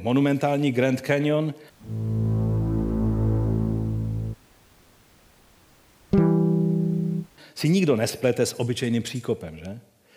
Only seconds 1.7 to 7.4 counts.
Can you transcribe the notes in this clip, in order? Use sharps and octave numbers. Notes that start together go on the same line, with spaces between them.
A1 A2
E3 G3